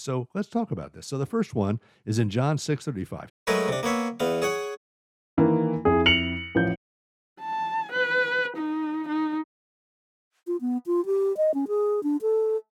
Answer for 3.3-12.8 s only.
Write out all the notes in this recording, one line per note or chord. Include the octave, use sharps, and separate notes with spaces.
F#3 G#3 A3 G#4 A#4 B4
C3 D4
A#3 B3 C#5 E5
E2 B3 F5
G#4 C#5 F#5
D#3 E3 A#3
F2 E4 G#4
C#7 F7 F#7
A1 F3 G6
A5
B4
D#4
D#4
F4
B3
F4
G4
D#5
C#4
G#4
D4
A4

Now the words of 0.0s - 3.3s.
So let's talk about this. So the first one is in John 6:35.